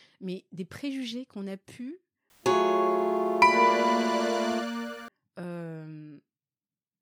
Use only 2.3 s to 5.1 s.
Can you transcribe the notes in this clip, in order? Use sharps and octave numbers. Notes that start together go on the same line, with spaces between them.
F#3 A3 F4 G#4 C#5
A#3 D5 B5 F#6 D7